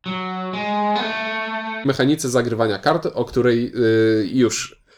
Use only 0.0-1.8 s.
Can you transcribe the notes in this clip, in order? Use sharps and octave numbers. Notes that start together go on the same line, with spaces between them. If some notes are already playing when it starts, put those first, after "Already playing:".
F#3
G#3
B3
A3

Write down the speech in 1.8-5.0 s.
mechanice zagrywania kart, o której yy, już.